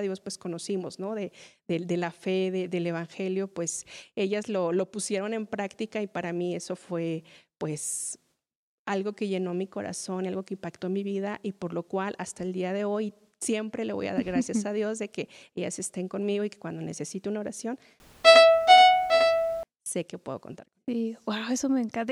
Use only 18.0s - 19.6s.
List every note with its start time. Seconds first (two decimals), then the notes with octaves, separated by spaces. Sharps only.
18.25 E5
18.68 F#5
19.10 E5